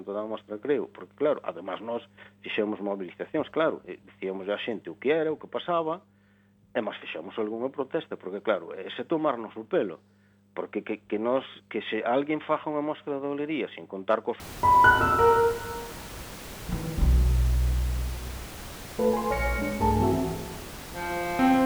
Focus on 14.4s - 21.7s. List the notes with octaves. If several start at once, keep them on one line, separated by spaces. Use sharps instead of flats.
B5
F#6
E6
A#4
D#3 E3
B1 D4
A3 F4 A4 B4
G#5 C6
A#1 C#5 F6 A#6 C#7
G#3 D4
B1 G2 A3 G#4 A#4 A5
E3 C4 F#4 E5
F3
C4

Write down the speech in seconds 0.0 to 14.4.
toda a mostra, creo, porque claro, además nós fixemos mobilizacións, claro, e dicíamos a xente o que era, o que pasaba, e máis fixemos algunha protesta, porque claro, ese se tomarnos o pelo, porque que, que, nos, que se alguén faja unha mostra de olería sin contar cos